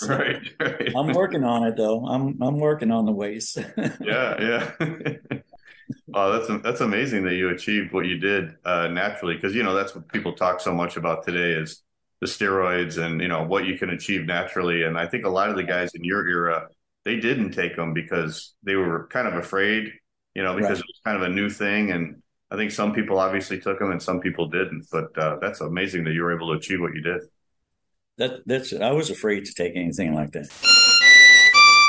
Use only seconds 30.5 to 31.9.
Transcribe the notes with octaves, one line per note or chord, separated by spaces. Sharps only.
F6
B6
D6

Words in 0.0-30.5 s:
So right, right. I'm working on it though. I'm I'm working on the waist. yeah, yeah. oh, that's that's amazing that you achieved what you did uh, naturally because you know that's what people talk so much about today is the steroids and you know what you can achieve naturally. And I think a lot of the guys in your era they didn't take them because they were kind of afraid, you know, because right. it was kind of a new thing and I think some people obviously took them and some people didn't, but uh, that's amazing that you were able to achieve what you did. That that's I was afraid to take anything like that.